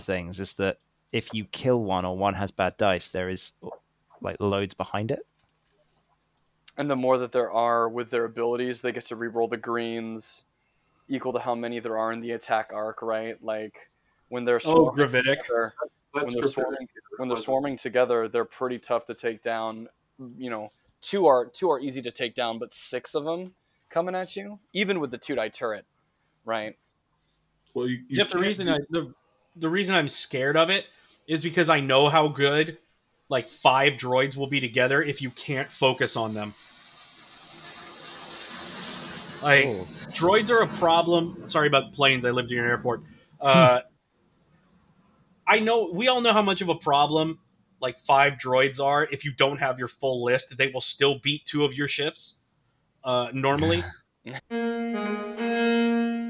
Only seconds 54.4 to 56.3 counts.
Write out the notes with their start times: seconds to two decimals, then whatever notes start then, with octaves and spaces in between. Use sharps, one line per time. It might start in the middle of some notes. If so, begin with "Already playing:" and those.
54.51 A#3
54.94 G#3
55.36 A#3